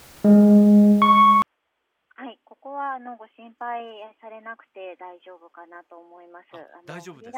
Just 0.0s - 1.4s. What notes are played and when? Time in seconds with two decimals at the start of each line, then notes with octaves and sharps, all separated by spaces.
0.24 G#3
1.02 C#6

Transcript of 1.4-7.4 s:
はい、ここはあのご心配されなくて大丈夫かなと思います。あ大丈夫ですか？